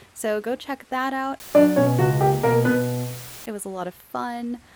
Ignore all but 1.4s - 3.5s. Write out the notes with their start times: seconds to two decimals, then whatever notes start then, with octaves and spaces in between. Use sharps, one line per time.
1.54 F#3 D4 D5
1.76 B2 C#4 C#5
1.99 C#2 F#4
2.21 A#3 G4
2.43 B2 A#3 A#4
2.65 B2 B3 B4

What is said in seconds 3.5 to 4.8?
It was a lot of fun.